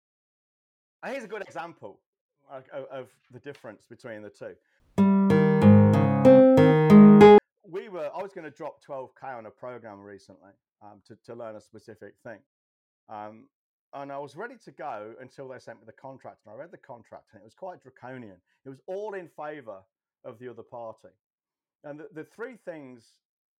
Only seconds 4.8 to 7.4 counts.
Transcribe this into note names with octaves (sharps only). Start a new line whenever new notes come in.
G3
D#3
G#2
C#3
C4
D#3
G#3
G#4